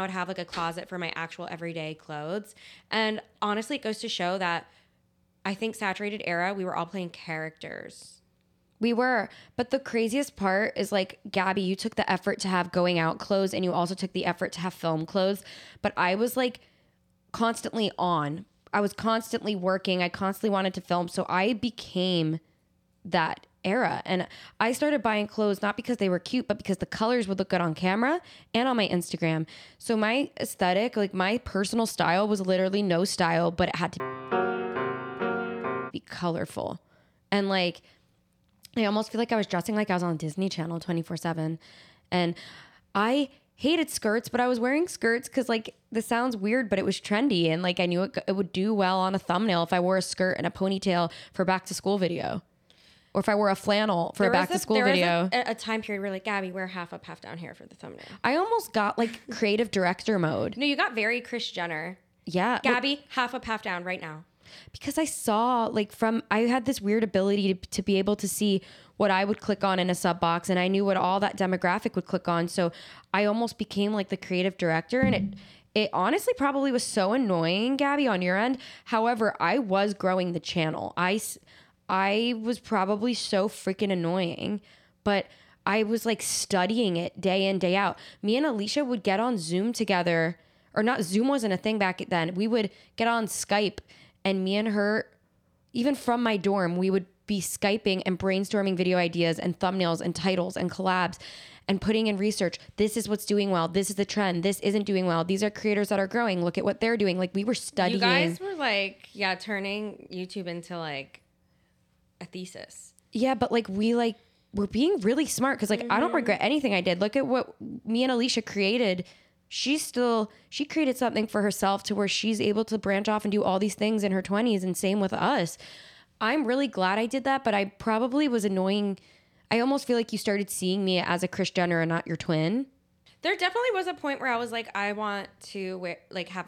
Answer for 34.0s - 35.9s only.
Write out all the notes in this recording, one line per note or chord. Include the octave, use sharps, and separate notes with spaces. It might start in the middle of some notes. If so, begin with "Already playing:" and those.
Already playing: C3
F#3 A#3
C3
F#3 A#3
C3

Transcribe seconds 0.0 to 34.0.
would have like a closet for my actual everyday clothes. And honestly, it goes to show that I think saturated era, we were all playing characters We were. But the craziest part is like, Gabby, you took the effort to have going out clothes and you also took the effort to have film clothes. But I was like constantly on. I was constantly working. I constantly wanted to film. So I became that era. And I started buying clothes not because they were cute, but because the colors would look good on camera and on my Instagram. So my aesthetic, like my personal style was literally no style, but it had to